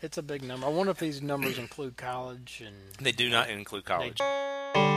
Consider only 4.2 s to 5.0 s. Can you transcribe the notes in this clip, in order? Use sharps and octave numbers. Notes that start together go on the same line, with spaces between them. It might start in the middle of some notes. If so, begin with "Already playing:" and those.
Already playing: C#4
D3 G3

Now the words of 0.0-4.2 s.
It's a big number. I wonder if these numbers include college and. They do not include college.